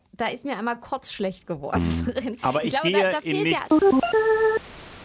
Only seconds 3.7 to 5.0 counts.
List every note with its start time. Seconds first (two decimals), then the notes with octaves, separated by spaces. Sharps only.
3.71 D#4
3.82 G4
3.92 C4
4.03 F5
4.13 A4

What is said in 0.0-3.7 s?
Da ist mir einmal kotzschlecht geworden. drin. Aber ich, glaube, gehe da, da fehlt ja nichts.